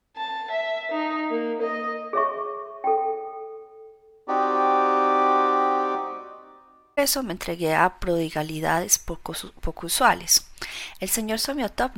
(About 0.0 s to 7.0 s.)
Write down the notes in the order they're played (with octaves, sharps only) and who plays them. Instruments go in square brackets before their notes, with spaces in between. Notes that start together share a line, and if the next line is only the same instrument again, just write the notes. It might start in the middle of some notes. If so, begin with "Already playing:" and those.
[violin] A5
E5
D#4
A#3
D#5
[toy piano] G#4 C#5 E5 C#6
A4 G5
[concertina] C4 D#4 F#4 G4 D5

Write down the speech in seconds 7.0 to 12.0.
eso me entregué a prodigalidades poco, poco usuales. El señor Somiotop